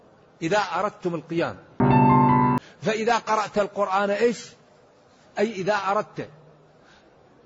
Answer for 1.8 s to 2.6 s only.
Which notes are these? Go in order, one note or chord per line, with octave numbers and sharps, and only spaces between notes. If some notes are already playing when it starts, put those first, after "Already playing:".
Already playing: C#2 B2 G3
A5
C6
B5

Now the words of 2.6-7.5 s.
فإذا قرأت القرآن إيش؟ أي إذا أردت.